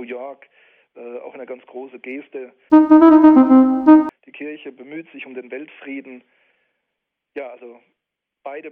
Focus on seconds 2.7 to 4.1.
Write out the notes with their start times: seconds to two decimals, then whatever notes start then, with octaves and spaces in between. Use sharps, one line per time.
2.72 D#4
2.91 D#4
3.01 E4
3.11 D#4
3.23 D#4
3.36 C4
3.50 C4
3.88 D#4